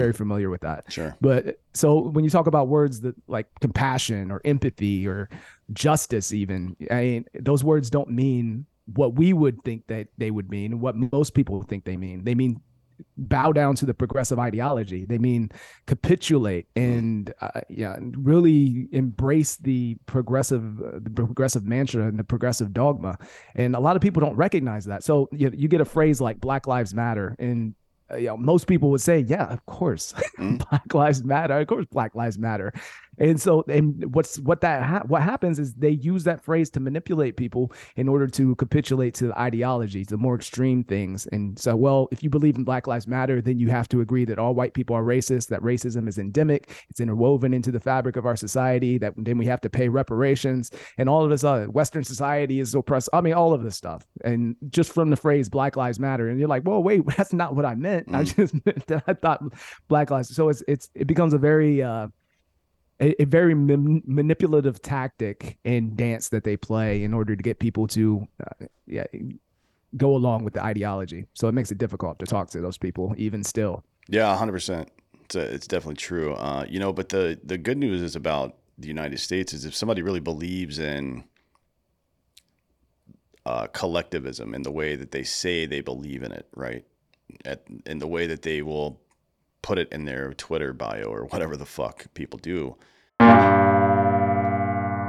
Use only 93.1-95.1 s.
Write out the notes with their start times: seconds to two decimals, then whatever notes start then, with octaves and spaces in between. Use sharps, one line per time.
93.20 A#2
93.27 G2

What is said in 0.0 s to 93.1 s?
very familiar with that. Sure. But so when you talk about words that like compassion or empathy or justice even i mean those words don't mean what we would think that they would mean what most people think they mean. They mean bow down to the progressive ideology. They mean capitulate and uh, yeah, really embrace the progressive, uh, the progressive mantra and the progressive dogma. And a lot of people don't recognize that. So you, you get a phrase like Black Lives Matter, and uh, you know, most people would say, yeah, of course, mm. Black Lives Matter. Of course, Black Lives Matter. And so, and what's what that ha- what happens is they use that phrase to manipulate people in order to capitulate to the ideology, to more extreme things. And so, well, if you believe in Black Lives Matter, then you have to agree that all white people are racist, that racism is endemic, it's interwoven into the fabric of our society, that then we have to pay reparations, and all of this other Western society is oppressed. I mean, all of this stuff, and just from the phrase Black Lives Matter, and you're like, well, wait, that's not what I meant. Mm. I just meant that I thought Black Lives. So it's it's it becomes a very uh, a, a very manipulative tactic and dance that they play in order to get people to uh, yeah go along with the ideology. So it makes it difficult to talk to those people even still. Yeah, hundred percent. It's a, it's definitely true. Uh, you know, but the the good news is about the United States is if somebody really believes in uh, collectivism in the way that they say they believe in it, right? At, in the way that they will put it in their Twitter bio or whatever the fuck people do.